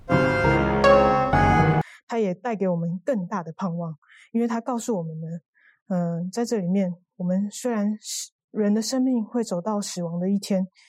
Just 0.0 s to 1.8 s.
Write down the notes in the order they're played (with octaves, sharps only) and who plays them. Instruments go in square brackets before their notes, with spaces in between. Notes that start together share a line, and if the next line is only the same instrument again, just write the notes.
[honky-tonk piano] G#1 D2 C3 [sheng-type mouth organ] C5 F5 C6
[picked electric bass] C#2 [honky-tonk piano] E3 A#4 A#5
[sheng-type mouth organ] C4 [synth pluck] C#5
[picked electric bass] F#1 D#3 [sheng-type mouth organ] G#4 G#5 [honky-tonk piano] F#5
[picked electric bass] G2 D#3 E3